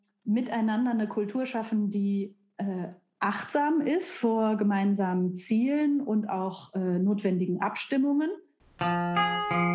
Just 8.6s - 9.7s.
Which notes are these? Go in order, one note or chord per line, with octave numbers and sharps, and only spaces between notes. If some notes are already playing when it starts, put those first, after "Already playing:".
F3
G#4
F3